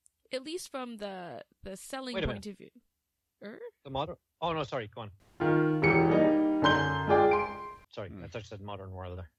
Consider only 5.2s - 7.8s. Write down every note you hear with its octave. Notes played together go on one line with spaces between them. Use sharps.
D#3 F4
E1 E3 G4 C#7
G3 A#3 D#4
F#2 D3 C6 G6 G7
G#3 F4 G#4 D5 G5
C6 D7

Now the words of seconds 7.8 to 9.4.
Sorry, I thought you said modern world there.